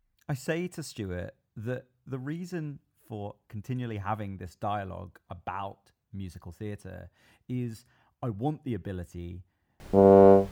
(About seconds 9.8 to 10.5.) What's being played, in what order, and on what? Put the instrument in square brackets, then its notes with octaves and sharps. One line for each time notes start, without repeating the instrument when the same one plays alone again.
[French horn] G2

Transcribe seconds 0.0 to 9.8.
I say to Stuart that the reason for continually having this dialogue about musical theatre is I want the ability